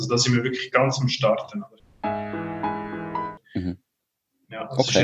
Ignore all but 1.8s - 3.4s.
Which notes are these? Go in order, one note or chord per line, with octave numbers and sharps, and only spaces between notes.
G#2 E5 G#5
E3
G#2 G#5 B5
E3
B5